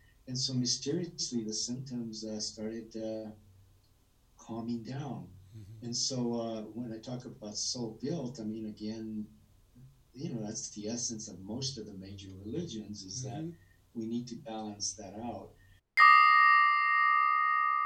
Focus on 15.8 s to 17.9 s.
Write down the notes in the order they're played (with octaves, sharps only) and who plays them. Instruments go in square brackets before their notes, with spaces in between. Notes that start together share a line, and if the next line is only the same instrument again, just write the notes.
[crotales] D6 D#6 A#6 C7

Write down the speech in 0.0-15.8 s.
and so mysteriously the symptoms uh, started uh, calming down Mm-hmm. And so uh, when I talk about soul guilt, I mean, again, you know, that's the essence of most of the major religions is mm-hmm. that we need to balance that out.